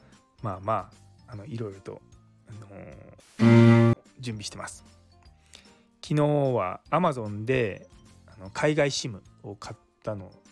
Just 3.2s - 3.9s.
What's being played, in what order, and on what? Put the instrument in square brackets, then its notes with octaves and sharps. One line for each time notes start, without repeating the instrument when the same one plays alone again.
[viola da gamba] A#2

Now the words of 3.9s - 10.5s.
準備してます。昨日は Amazon で あの海外 SIM を買ったの